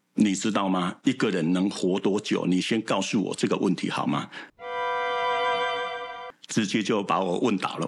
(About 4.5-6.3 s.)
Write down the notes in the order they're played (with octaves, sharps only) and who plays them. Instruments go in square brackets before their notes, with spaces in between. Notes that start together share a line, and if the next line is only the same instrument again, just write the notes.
[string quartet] B4 F5 F#5 B5 D6 G6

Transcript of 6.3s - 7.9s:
直接就把我问倒了。